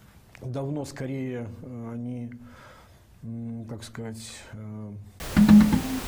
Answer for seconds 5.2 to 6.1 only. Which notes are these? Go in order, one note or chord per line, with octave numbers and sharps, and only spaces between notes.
G#3
G#3
D4
C4